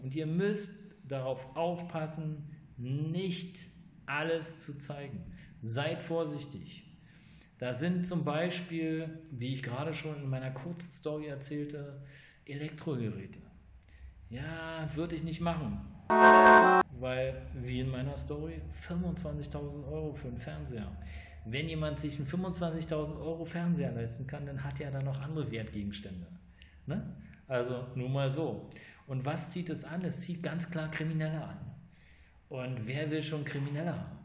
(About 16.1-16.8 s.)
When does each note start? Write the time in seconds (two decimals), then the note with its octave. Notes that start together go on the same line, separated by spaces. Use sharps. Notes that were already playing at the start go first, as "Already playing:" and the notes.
Already playing: A3 D#4 F#4
16.21 C5
16.33 C#5
16.45 C5
16.60 F#3 C4 F#4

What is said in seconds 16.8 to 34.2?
weil, wie in meiner Story, 25.000 Euro für einen Fernseher. Wenn jemand sich einen 25.000 Euro Fernseher leisten kann, dann hat er da noch andere Wertgegenstände. Ne? Also nur mal so. Und was zieht es an? Es zieht ganz klar Kriminelle an. Und wer will schon Kriminelle haben?